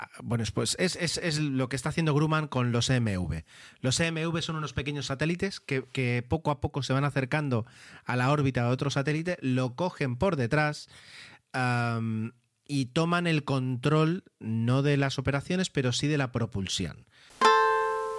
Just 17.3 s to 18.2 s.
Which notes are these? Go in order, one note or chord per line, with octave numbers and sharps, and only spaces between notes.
A4 C5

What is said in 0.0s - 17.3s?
bueno, pues es, es, es, lo que está haciendo Grumman con los EMV. Los EMV son unos pequeños satélites que, poco a poco se van acercando a la órbita de otro satélite, lo cogen por detrás y toman el control no de las operaciones, pero sí de la propulsión.